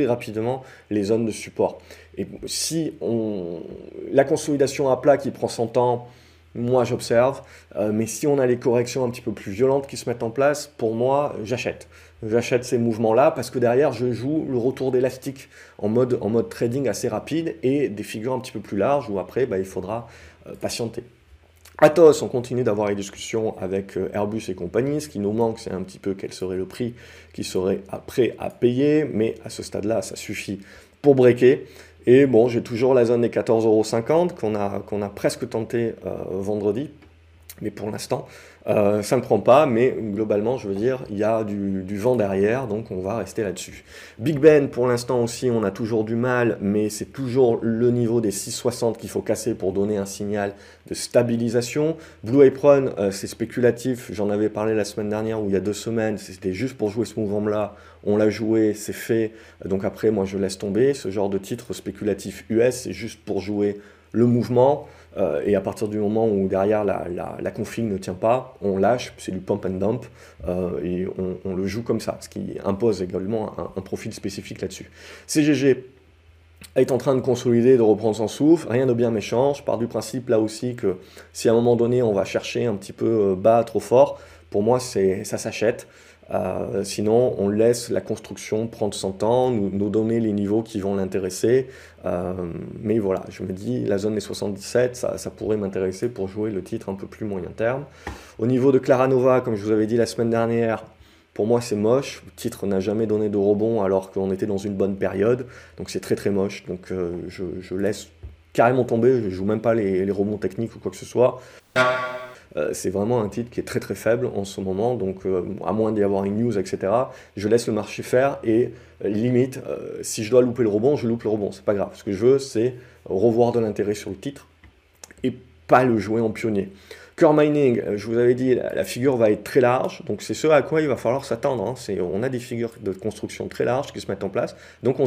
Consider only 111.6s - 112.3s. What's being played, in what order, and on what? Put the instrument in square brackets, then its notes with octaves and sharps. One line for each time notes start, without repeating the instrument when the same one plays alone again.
[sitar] B2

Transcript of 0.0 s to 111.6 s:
rapidement les zones de support. Et si on, la consolidation à plat qui prend son temps, moi j'observe, euh, mais si on a les corrections un petit peu plus violentes qui se mettent en place, pour moi j'achète. J'achète ces mouvements-là parce que derrière je joue le retour d'élastique en mode, en mode trading assez rapide et des figures un petit peu plus larges où après bah, il faudra euh, patienter. Atos, on continue d'avoir les discussions avec euh, Airbus et compagnie. Ce qui nous manque, c'est un petit peu quel serait le prix qui serait prêt à payer, mais à ce stade-là, ça suffit pour breaker. Et bon, j'ai toujours la zone des 14,50€ qu'on a, qu'on a presque tenté euh, vendredi, mais pour l'instant, euh, ça ne prend pas, mais globalement, je veux dire, il y a du, vent derrière, donc on va rester là-dessus. Big Ben, pour l'instant aussi, on a toujours du mal, mais c'est toujours le niveau des 6,60 qu'il faut casser pour donner un signal de stabilisation. Blue Apron, euh, c'est spéculatif, j'en avais parlé la semaine dernière ou il y a deux semaines, c'était juste pour jouer ce mouvement-là, on l'a joué, c'est fait, donc après, moi je laisse tomber. Ce genre de titre spéculatif US, c'est juste pour jouer le mouvement, euh, et à partir du moment où derrière la, la, config ne tient pas, on lâche, c'est du pump and dump, euh, et on, le joue comme ça, ce qui impose également un, profil spécifique là-dessus. CGG est en train de consolider, de reprendre son souffle, rien de bien méchant, je pars du principe là aussi que si à un moment donné on va chercher un petit peu bas, trop fort, pour moi ça s'achète. Euh, sinon, on laisse la construction prendre son temps, nous, donner les niveaux qui vont l'intéresser. Euh, mais voilà, je me dis, la zone des 77, ça, pourrait m'intéresser pour jouer le titre un peu plus moyen terme. Au niveau de Claranova, comme je vous avais dit la semaine dernière, pour moi, c'est moche. Le titre n'a jamais donné de rebond alors qu'on était dans une bonne période. Donc c'est très très moche. Donc euh, je, je, laisse carrément tomber, je joue même pas les, rebonds techniques ou quoi que ce soit.